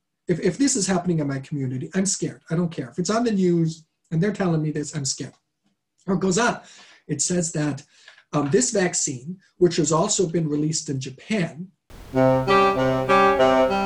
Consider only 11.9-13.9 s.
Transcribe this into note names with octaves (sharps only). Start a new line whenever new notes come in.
C3
G3 C#4 G4
C3
G3 C#4 G4
C3
G3